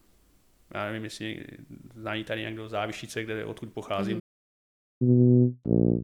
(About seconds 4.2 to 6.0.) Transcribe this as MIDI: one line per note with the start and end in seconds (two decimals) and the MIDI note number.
5.02 5.45 47
5.66 5.95 34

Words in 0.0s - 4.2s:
já nevím, jestli znají tady někdo Závišice, kde odkud pocházím, mm-hmm.